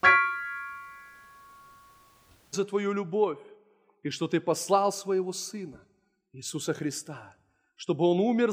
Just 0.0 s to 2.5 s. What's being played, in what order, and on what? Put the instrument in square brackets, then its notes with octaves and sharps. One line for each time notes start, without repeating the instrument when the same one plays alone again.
[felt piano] C#6 F6 G#6 B6 D7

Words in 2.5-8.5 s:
за Твою любовь, и что Ты послал Своего Сына, Иисуса Христа, чтобы Он умер